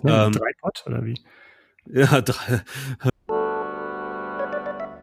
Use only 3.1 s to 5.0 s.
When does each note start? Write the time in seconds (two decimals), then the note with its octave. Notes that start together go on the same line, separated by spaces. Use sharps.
3.29 D2 D3 G3 B3 F#4 A4
4.40 C#5
4.53 D5
4.66 D5
4.80 E5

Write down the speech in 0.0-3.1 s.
Ähm, Dreipot oder wie? Ja, drei,